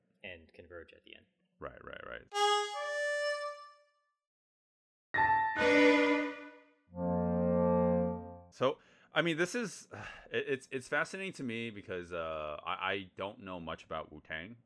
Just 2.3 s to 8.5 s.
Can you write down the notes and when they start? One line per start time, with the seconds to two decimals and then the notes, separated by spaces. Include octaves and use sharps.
2.34 G#4
2.76 D5
5.14 A5 A6 A#6
5.57 D4 D#4 B4 F#6
6.89 F2 F3 A#3